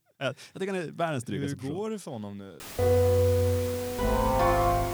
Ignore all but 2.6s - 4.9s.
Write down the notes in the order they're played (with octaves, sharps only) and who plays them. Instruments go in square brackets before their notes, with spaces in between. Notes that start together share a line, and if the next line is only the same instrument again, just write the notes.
[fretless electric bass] F#2 [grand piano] B3 F#4
[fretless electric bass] D#1 G#1 A3 [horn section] C3 [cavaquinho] B4
[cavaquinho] F4 [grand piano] F5 C#6